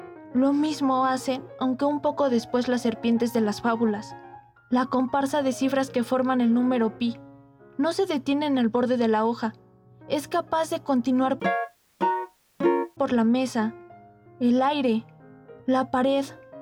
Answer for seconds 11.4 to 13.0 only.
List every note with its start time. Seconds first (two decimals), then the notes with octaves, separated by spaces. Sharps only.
11.41 A#4 C#5 F5
12.01 F#4 B4 D#5 A#5
12.60 C#4 F4 A#4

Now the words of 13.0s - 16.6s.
por la mesa, el aire, la pared,